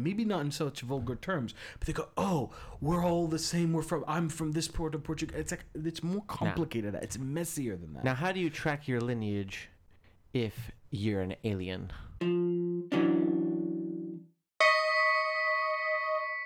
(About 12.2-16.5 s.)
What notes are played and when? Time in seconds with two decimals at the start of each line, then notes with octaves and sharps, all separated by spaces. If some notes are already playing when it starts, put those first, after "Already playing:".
12.21 F3
12.92 E3 F#3 C#4 D4
14.60 D#5 C#6 B6 C#7